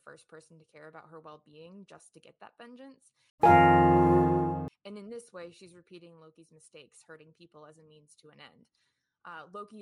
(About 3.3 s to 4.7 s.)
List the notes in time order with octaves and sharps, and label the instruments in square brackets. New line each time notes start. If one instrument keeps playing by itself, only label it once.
[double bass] F2 D#3 [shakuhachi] F4 [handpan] A#4 F5 [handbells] G#5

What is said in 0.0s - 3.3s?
first person to care about her well being just to get that vengeance.